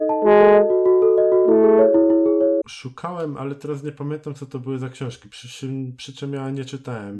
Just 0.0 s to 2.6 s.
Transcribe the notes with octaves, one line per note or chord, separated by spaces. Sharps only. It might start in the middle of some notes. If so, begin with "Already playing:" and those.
Already playing: D#4 A4 D#5
A5
G#3 F#4
A4
D#5
F#4
F#4
A4
D#5
F#4
A3 E4
G#4
C#5
E4
E4
G#4
C#5